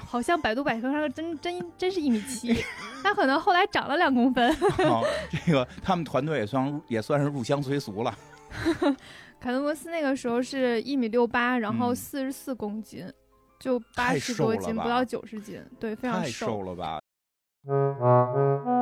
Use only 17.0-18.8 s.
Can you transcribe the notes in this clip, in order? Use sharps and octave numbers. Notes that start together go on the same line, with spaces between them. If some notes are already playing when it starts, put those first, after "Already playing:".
C#3
B2
C#3
B3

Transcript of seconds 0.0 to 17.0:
好像百度百科上真真真是一米七，他可能后来长了两公分。哦，这个他们团队也算也算是入乡随俗了。凯特摩斯那个时候是一米六八，然后嗯四十四公斤，就八十多斤，不到九十斤，对，非常太瘦了吧？